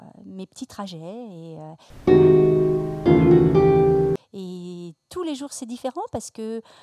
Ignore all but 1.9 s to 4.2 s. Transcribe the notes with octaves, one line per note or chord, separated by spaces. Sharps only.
C3 D#3 G#3 F#4
D#2 C#3 E3 A3 F4
F#4
G4